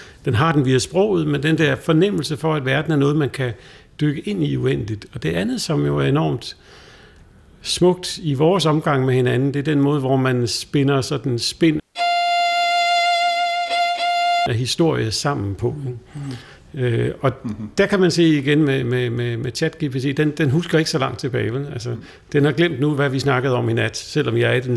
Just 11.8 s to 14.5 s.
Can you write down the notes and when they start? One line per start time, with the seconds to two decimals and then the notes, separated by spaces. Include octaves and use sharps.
11.96 F5
13.69 F5
13.97 F5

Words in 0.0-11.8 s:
den har den via sproget, men den der fornemmelse for, at verden er noget, man kan dykke ind i uendeligt. Og det andet, som jo er enormt smukt i vores omgang med hinanden, det er den måde, hvor man spinder sådan spind